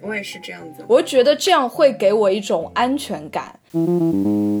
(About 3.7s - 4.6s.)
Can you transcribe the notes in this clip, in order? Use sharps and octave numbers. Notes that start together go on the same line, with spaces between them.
E3
F3
E3
G2
G#2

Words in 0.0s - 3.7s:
我也是这样子。我觉得这样会给我一种安全感。